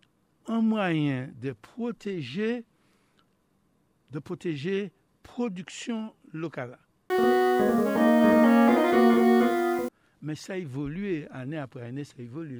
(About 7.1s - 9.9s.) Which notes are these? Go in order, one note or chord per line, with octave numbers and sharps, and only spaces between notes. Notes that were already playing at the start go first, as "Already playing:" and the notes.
Already playing: F#4
A#3
B3
G#3
A#3
G#3
C#4
A#3 D#4
G#3 D#4
A#3
C#4
B3 F4
D#4
F4
A#3 F#4
F4
A#3 F#4
B3 F4